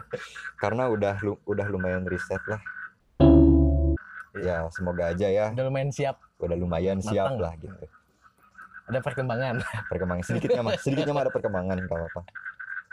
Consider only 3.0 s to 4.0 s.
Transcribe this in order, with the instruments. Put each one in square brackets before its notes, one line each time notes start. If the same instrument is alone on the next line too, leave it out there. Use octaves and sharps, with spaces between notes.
[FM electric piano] D2 C#3 C4 C#4 E4 F4